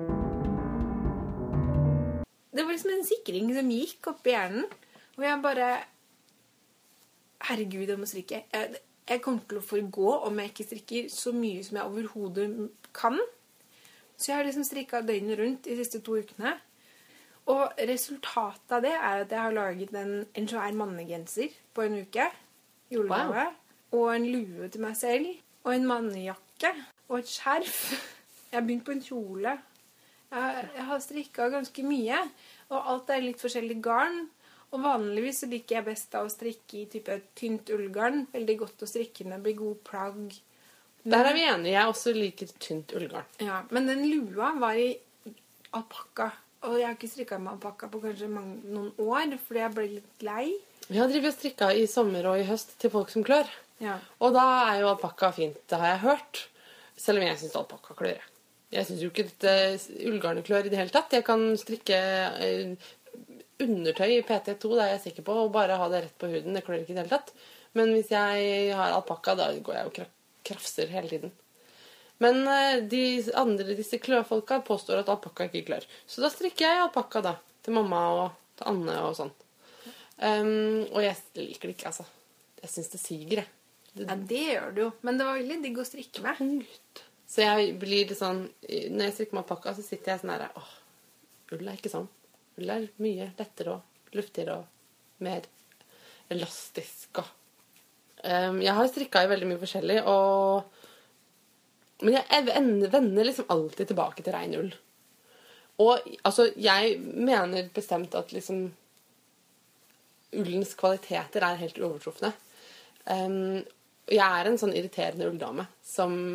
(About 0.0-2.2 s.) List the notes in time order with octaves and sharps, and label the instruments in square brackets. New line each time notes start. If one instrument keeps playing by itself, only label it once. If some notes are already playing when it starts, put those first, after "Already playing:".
Already playing: [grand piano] E3
[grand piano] F#1 [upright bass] G3
[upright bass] A#3
[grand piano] F#1
[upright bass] B3
[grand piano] D3 [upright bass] G3
[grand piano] A#1 [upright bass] A#3
[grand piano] A#3
[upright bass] E4
[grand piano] G3
[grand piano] F#1 [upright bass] D4
[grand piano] F#1
[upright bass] C#4
[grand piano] B2
[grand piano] E2 [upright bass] D3
[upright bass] C#3
[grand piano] D4
[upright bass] D3
[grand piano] A#3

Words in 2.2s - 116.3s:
Det var liksom en sikring som gikk opp i hjernen. Hvor jeg bare Herregud, jeg må strikke. Jeg, jeg kommer til å forgå om jeg ikke strikker så mye som jeg overhodet kan. Så jeg har liksom strikka døgnet rundt de siste to ukene. Og resultatet av det er at jeg har laget en, en svær mannegenser på en uke. Julegave. Og en lue til meg selv. Og en mannejakke. Og et skjerf. Jeg har begynt på en kjole. Jeg, jeg har strikka ganske mye. Og alt er litt forskjellig garn. Og vanligvis så liker jeg best da å strikke i type tynt ullgarn. Veldig godt å strikke med, blir god plagg. Der er vi enige. Jeg også liker tynt ullgarn. Ja, men den lua var i alpakka. Og jeg har ikke strikka med alpakka på kanskje mange, noen år, fordi jeg ble litt lei. Vi har drevet og strikka i sommer og i høst til folk som klør. Ja. Og da er jo alpakka fint, det har jeg hørt. Selv om jeg syns alpakka klør. jeg. Jeg syns jo ikke dette ullgarnet klør i det hele tatt. Jeg kan strikke eh, undertøy i PT2, det er jeg sikker på, og bare ha det rett på huden. Det klør ikke i det hele tatt. Men hvis jeg har alpakka, da går jeg og krafser hele tiden. Men eh, de andre disse kløfolka påstår at alpakka ikke klør. Så da strikker jeg alpakka da, til mamma og til Anne og sånn. Um, og jeg liker det ikke, altså. Jeg syns det siger, jeg. Det ja, det gjør det jo. Men det var veldig digg å strikke med. tungt. Så jeg blir litt sånn Når jeg strikker med alpakka, så sitter jeg sånn her Åh, ull er ikke sånn. Ull er mye lettere og luftigere og mer elastisk og um, Jeg har strikka i veldig mye forskjellig, og Men jeg vender, liksom alltid tilbake til rein ull. Og altså, jeg mener bestemt at liksom Ullens kvaliteter er helt uovertrufne. Um, jeg er en sånn irriterende ulldame som,